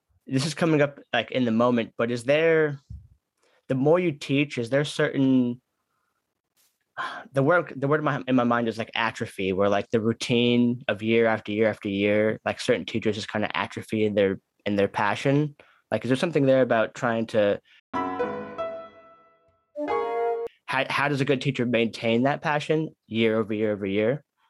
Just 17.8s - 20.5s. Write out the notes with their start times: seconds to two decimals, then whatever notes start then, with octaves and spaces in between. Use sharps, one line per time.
17.94 F#2 B5 E6
18.19 G#1 B4
18.58 E5
19.76 D4 D5
19.88 G#4 A#4 F5 G#5 C#6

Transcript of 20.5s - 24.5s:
how, how does a good teacher maintain that passion year over year over year